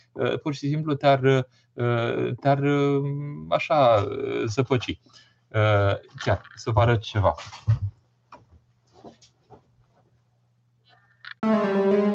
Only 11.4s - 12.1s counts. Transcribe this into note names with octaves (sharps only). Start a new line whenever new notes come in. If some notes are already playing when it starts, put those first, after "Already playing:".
A3
G#3
G3
G3
G#3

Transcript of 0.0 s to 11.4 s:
uh, pur și simplu te-ar, uh, te-ar uh, așa zăpăci. Chiar, să vă arăt ceva.